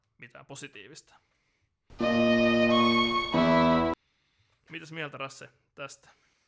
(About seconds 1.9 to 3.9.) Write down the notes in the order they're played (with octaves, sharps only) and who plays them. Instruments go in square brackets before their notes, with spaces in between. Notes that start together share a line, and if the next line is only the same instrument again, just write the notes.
[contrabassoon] A#2 [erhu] D#5
[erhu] C#6
[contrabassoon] E2 [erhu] E4